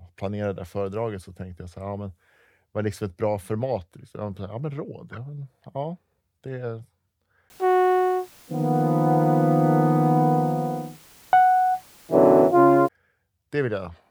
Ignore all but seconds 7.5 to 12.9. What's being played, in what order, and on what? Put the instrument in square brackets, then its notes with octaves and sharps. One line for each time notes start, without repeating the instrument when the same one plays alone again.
[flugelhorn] F#4
[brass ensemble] D#3 F3 A#3 B3
[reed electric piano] F#5
[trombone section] F#2 B2 D3 E3 F#3
C#3 F4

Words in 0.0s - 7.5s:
planera det föredraget så tänkte jag så här, ja, men var liksom ett bra format. Liksom. Ja, men råd, ja, men, ja det,